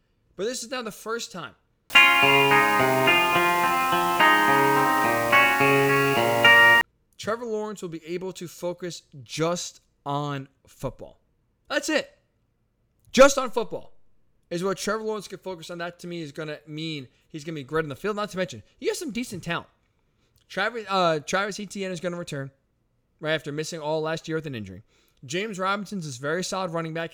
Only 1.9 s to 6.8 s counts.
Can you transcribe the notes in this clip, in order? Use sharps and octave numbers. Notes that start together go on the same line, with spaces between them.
C#4 F4
C#3
G#3 D#4
C3
F3 F4
F3
C4
F3
G#3 D#4
C#3
C4
A#2
C#4 F#4
C#3
C#4
A#2
A#3 A#4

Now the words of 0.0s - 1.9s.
but this is now the first time